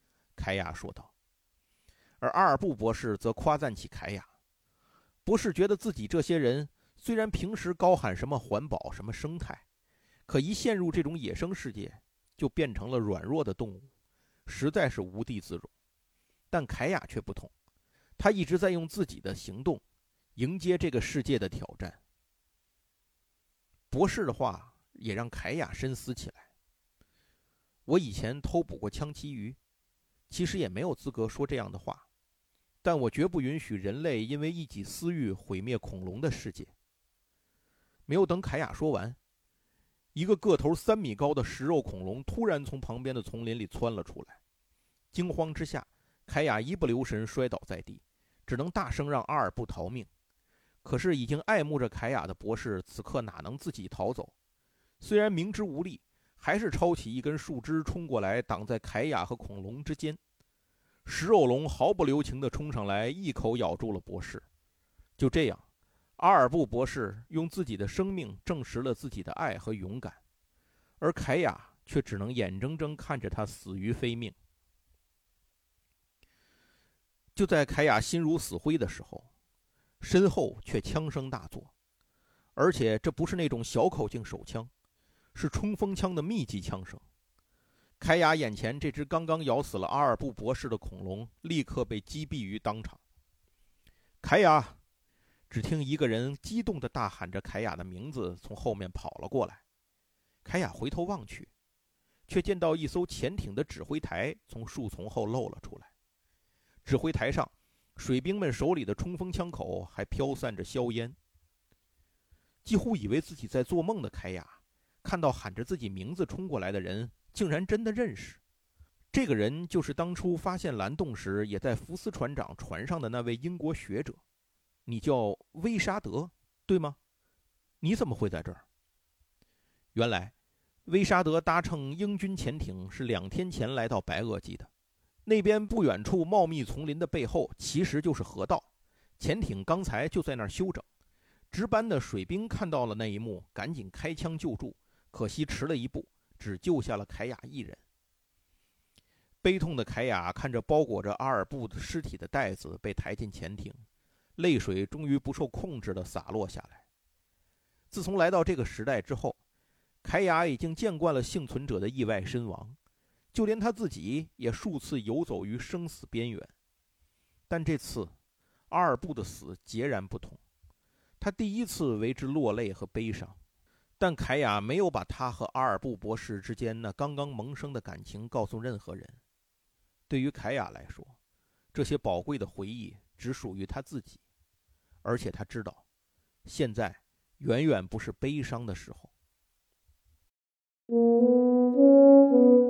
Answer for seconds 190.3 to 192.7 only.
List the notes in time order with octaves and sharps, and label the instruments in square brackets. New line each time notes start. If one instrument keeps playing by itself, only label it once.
[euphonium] A#3
B3
C#4
B3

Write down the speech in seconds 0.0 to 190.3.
凯亚说道。而阿尔布博士则夸赞起凯亚，博士觉得自己这些人虽然平时高喊什么环保、什么生态，可一陷入这种野生世界，就变成了软弱的动物，实在是无地自容。但凯亚却不同，他一直在用自己的行动迎接这个世界的挑战。博士的话也让凯亚深思起来。我以前偷捕过枪旗鱼，其实也没有资格说这样的话。但我绝不允许人类因为一己私欲毁灭恐龙的世界。没有等凯亚说完，一个个头三米高的食肉恐龙突然从旁边的丛林里窜了出来。惊慌之下，凯亚一不留神摔倒在地，只能大声让阿尔布逃命。可是已经爱慕着凯亚的博士，此刻哪能自己逃走？虽然明知无力，还是抄起一根树枝冲过来，挡在凯亚和恐龙之间。食肉龙毫不留情地冲上来，一口咬住了博士。就这样，阿尔布博士用自己的生命证实了自己的爱和勇敢，而凯亚却只能眼睁睁看着他死于非命。就在凯亚心如死灰的时候，身后却枪声大作，而且这不是那种小口径手枪，是冲锋枪的密集枪声。凯亚眼前这只刚刚咬死了阿尔布博士的恐龙，立刻被击毙于当场。凯亚，只听一个人激动地大喊着凯亚的名字，从后面跑了过来。凯亚回头望去，却见到一艘潜艇的指挥台从树丛后露了出来。指挥台上，水兵们手里的冲锋枪口还飘散着硝烟。几乎以为自己在做梦的凯亚，看到喊着自己名字冲过来的人，竟然真的认识。这个人就是当初发现蓝洞时也在福斯船长船上的那位英国学者。你叫威沙德，对吗？你怎么会在这儿？原来，威沙德搭乘英军潜艇是两天前来到白垩纪的。那边不远处茂密丛林的背后，其实就是河道。潜艇刚才就在那儿休整。值班的水兵看到了那一幕，赶紧开枪救助，可惜迟了一步，只救下了凯亚一人。悲痛的凯亚看着包裹着阿尔布尸体的袋子被抬进潜艇，泪水终于不受控制地洒落下来。自从来到这个时代之后，凯雅已经见惯了幸存者的意外身亡。就连他自己也数次游走于生死边缘，但这次阿尔布的死截然不同。他第一次为之落泪和悲伤，但凯雅没有把他和阿尔布博士之间那刚刚萌生的感情告诉任何人。对于凯雅来说，这些宝贵的回忆只属于他自己，而且他知道，现在远远不是悲伤的时候。